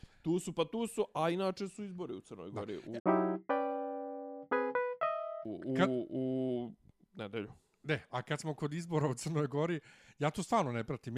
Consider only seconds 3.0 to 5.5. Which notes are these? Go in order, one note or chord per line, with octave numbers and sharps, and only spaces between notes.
F#3 D#4 E4 G4
C#4 B4 D5 G5
C4 G#4 B4 G#5
B4
D#5 E5